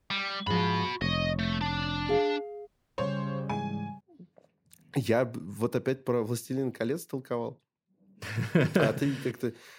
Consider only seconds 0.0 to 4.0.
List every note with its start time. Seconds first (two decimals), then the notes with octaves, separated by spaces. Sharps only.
0.11 G3
0.47 G#2 F3 F#4 B5
1.02 F1 C#5 D#5
1.39 A3
1.61 D4
2.09 G#4 F5
2.98 C#3 G3 C5 C#5
3.49 G#2 E3 G#3 G#5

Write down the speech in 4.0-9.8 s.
Я вот опять про «Властелин колец» толковал. А ты как-то...